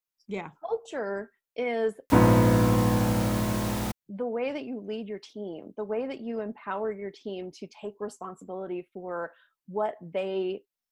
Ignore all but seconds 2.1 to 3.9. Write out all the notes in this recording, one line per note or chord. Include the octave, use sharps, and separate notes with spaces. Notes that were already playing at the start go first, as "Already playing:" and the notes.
A#1 G#2 F3 B3